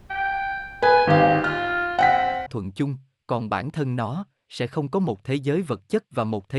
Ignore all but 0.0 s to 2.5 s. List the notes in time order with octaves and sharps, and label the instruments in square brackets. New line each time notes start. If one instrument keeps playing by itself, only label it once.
[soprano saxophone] G5
[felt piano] B4 [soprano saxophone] G#5
[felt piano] G#1 F5 [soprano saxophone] G4
[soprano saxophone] F4 [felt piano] F6
[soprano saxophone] C4 [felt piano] F#5 G5 B6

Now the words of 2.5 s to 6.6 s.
thuận chung, còn bản thân nó sẽ không có một thế giới vật chất và một thế